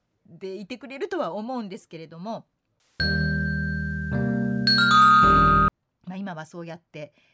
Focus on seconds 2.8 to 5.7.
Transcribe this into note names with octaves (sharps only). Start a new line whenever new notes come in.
D#2 D#3 G3 G6
C3 G3 A#3
G6
F6
D#6
F6
G1 F2 D#3 G3 C#4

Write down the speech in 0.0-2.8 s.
でいてくれるとは思うんですけれども、